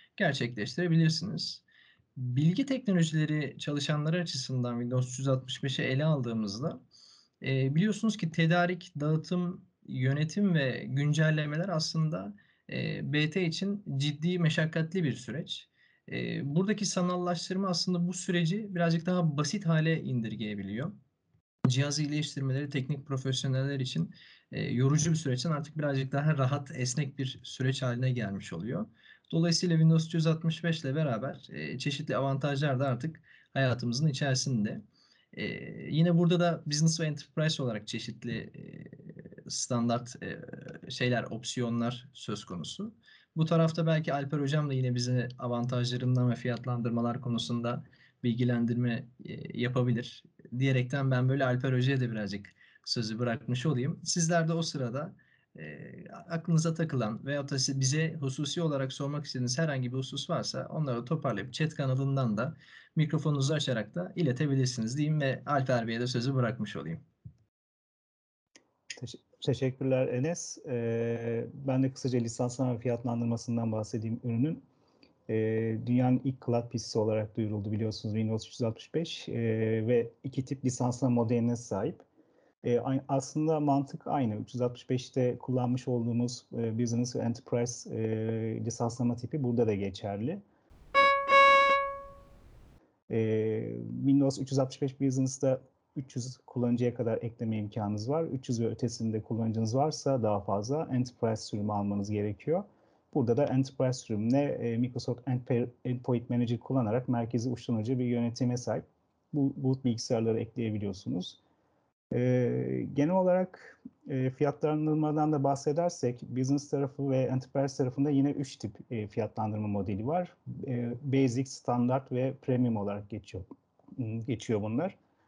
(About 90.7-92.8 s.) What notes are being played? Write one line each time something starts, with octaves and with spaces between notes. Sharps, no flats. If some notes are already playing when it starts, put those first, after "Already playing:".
C#5
C#5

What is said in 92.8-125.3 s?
E, Windows 365 Business'ta 300 kullanıcıya kadar ekleme imkanınız var. 300 ve ötesinde kullanıcınız varsa daha fazla Enterprise sürümü almanız gerekiyor. Burada da Enterprise sürümüne e, Microsoft Endpoint Manager kullanarak merkezi uçtan bir yönetime sahip bu bulut bilgisayarları ekleyebiliyorsunuz. E, genel olarak e, fiyatlandırmadan da bahsedersek business tarafı ve enterprise tarafında yine üç tip e, fiyatlandırma modeli var. E, basic, standart ve premium olarak geçiyor geçiyor bunlar.